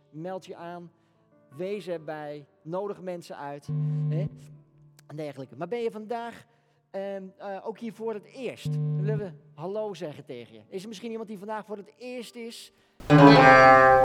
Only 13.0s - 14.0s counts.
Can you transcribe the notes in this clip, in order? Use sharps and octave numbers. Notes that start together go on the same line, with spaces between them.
D3
C#3
A3
C3